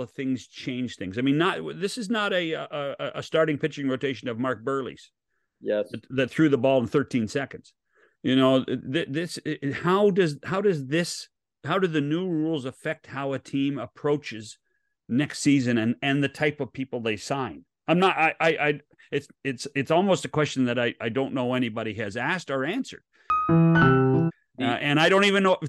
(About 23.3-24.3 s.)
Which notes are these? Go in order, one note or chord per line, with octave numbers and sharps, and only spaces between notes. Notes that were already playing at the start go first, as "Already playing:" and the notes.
Already playing: D#6
E3
F#6
C3 E6
E3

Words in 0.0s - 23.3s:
of things change things? I mean, not this is not a a, a starting pitching rotation of Mark Buehrle's, Yes, that, that threw the ball in 13 seconds. You know, this how does how does this how do the new rules affect how a team approaches next season and and the type of people they sign? I'm not. I. I. I it's it's it's almost a question that I I don't know anybody has asked or answered.